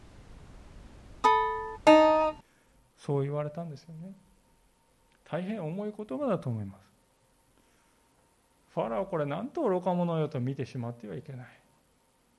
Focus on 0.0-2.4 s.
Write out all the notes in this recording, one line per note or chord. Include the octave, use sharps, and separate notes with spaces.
A4 B5 D#6
D#4 A5